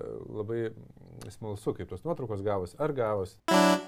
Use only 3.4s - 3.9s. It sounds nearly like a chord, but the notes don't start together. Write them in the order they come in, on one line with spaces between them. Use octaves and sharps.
E4 F#3 D4